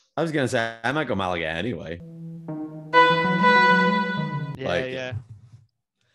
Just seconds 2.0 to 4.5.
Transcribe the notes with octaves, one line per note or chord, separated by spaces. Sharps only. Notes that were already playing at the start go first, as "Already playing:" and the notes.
Already playing: E3
D#3
E3 B4
E3
F#3
G#3 B4
F#3
F#3
G#3
F#3
D#3
C#3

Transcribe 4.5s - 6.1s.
Yeah, like, yeah.